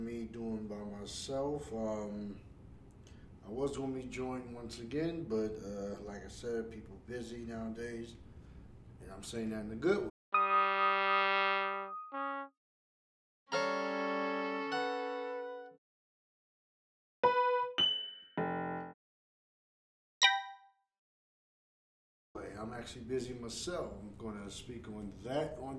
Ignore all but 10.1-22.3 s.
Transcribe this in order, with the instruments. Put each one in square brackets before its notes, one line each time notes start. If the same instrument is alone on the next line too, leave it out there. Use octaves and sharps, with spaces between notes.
[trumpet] G3 [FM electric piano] D#6
[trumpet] C#4
[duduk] G3 [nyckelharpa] C#4 [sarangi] A4 [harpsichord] C#5 F5 A#5
[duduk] B4 [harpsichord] F#5
[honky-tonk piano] B4
F#7
F1
[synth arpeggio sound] G5 B5 A#6